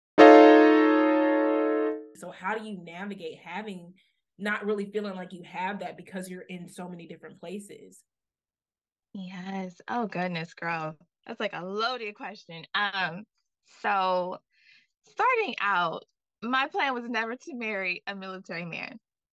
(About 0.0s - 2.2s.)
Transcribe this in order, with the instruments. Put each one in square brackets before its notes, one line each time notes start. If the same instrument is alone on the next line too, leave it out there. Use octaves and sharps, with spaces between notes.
[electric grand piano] D#4 F4 A4 C#5 D#5 F5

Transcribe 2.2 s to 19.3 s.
So how do you navigate having not really feeling like you have that because you're in so many different places? Yes. Oh goodness, girl. That's like a loaded question. Um so starting out, my plan was never to marry a military man.